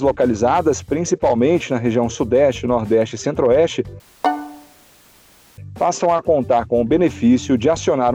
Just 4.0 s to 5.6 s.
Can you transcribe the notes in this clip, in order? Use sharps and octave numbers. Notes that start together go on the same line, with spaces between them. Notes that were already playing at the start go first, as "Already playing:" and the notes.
D4 F#5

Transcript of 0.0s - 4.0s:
localizadas, principalmente na região Sudeste, Nordeste e Centro-Oeste,